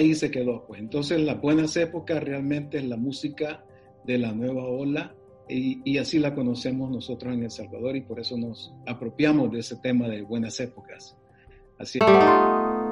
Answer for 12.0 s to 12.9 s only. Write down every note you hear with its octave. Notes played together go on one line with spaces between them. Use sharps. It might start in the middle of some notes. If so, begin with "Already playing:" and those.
A3
G3
B3
D#4
F4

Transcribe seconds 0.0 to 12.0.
ahí se quedó. Pues entonces las buenas épocas realmente es la música de la nueva ola y, así la conocemos nosotros en El Salvador y por eso nos apropiamos de ese tema de buenas épocas. Así